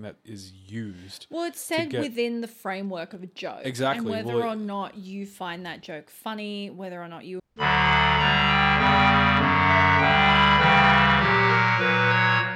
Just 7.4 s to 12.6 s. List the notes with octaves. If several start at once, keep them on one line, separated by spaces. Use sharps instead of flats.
D2 D3 F#3 B5
D2 D3 G3 A#5
G5
E2 C#3 G3 G5
F#2 D3 F#3
E5
D2 D3 G3 G5
B5
D2 C#3 E3 G3 G5
A#2 F#3 G4
A#4
A#2 F#3 B4
C#5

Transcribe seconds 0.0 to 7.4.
that is used. Well, it's said get- within the framework of a joke. Exactly, And whether well, or not you find that joke funny, whether or not you